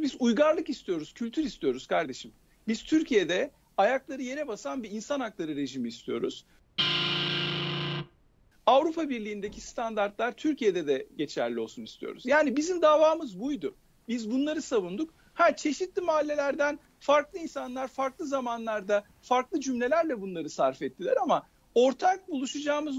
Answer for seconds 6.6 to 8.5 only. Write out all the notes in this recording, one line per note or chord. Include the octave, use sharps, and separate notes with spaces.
D3 F3